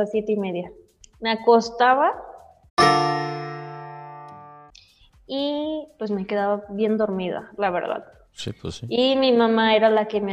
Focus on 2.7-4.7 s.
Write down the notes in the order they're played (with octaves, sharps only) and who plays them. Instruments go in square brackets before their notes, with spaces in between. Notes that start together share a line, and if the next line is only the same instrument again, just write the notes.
[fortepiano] D3 D6 [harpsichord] F4 A4 A#4